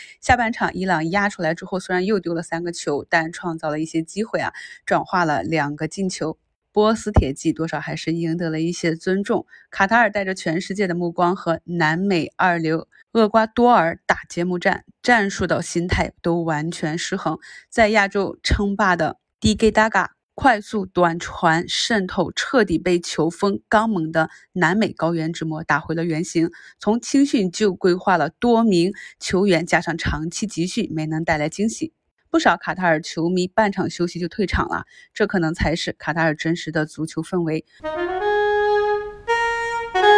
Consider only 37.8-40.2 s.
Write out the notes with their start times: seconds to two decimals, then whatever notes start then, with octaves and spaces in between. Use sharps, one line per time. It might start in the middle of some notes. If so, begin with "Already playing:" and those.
37.84 D#4
37.96 F4
38.08 F#4
38.20 G#4
39.29 A#4
39.95 F#4
40.02 G#4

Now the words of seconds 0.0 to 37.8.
下半场伊朗压出来之后，虽然又丢了三个球，但创造了一些机会啊，转化了两个进球。波斯铁骑多少还是赢得了一些尊重。卡塔尔带着全世界的目光和南美二流厄瓜多尔打揭幕战，战术到心态都完全失衡。在亚洲称霸的 D.G. 达嘎快速短传渗透，彻底被球风刚猛的南美高原之魔打回了原形。从青训就规划了多名球员，加上长期集训，没能带来惊喜。不少卡塔尔球迷半场休息就退场了，这可能才是卡塔尔真实的足球氛围。